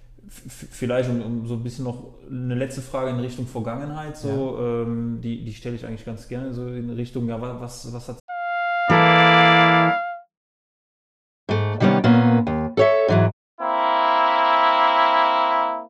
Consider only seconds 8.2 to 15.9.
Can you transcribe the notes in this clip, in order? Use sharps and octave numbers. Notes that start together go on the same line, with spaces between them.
F5
E3 A#3 E4 A4 D5
G#2 A3
C3 D#3 G3 B3 C#4
A#2 A#3 B3 C#4
D#2
A4 C#5 E5
G#2 E3 F#3
A#3 C4 E4